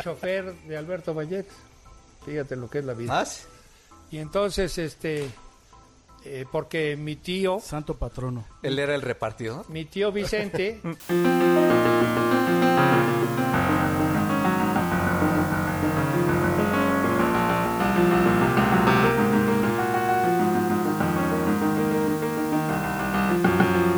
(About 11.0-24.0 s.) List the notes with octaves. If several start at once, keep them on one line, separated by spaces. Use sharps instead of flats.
F3
C4
F3
D#4
A#2
A#2
A#2
A#2
C4
F3
C4
C#3
A#2
A#2
A#2
C4
F#1
D#3
F#1
D#3
G#2
C#4
F#3
G#2
F2
F#1
F#1
D#3
D#3
F#1
F#1
D#3
C#3
F3
F#1
F#1
G#3
C#4
C#4
A#2
A#1
A#1
A#1
A#1
C2
F3
C2
A#2
C3
C#2
F#3
C3
A#3
G#2
G#2
A#3
A#2
F#4
F#4
F#4
F3
G#2
G#2
G#2
D#3
F2
C#4
A#3
G#2
D#3
A#3
A#3
D#3
A#3
D#3
D#3
C2
C2
C2
C2
F3
F#2
F#2
F3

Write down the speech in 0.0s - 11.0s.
chofer de Alberto Vallet. Fíjate lo que es la vida. ¿Más? Y entonces, este, eh, porque mi tío, Santo patrono. Él era el repartidor. mi tío Vicente